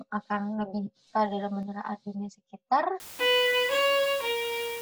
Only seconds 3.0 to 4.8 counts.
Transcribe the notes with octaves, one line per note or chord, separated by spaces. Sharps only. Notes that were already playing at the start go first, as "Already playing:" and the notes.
B4
C#5
A#4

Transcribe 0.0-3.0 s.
akan lebih dalam menelaah dunia sekitar.